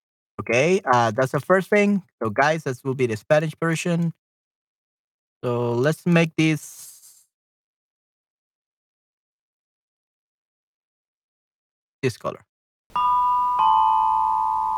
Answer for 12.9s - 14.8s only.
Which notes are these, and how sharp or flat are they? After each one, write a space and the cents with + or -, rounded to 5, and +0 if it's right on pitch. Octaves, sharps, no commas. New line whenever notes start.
B5 +0 D#6 -45
A5 +0 C6 +20